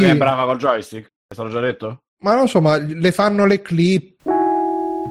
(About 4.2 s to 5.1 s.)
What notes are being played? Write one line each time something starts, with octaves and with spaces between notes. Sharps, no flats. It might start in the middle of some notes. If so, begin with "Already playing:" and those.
D#4 E4 F#4 E5 G#5